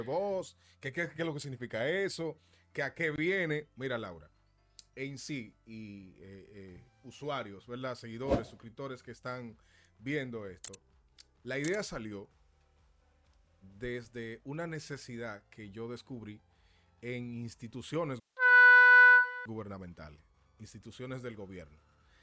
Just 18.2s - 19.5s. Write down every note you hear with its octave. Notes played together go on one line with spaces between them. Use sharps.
B4